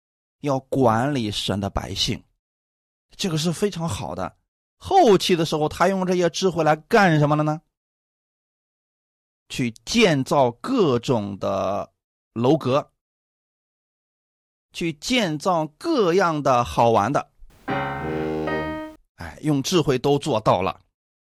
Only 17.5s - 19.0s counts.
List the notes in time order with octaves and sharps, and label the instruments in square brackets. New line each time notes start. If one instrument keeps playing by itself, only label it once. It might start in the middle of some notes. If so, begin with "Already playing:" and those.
[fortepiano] C#2 C#3 C4
[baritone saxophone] D#2
[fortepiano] D#4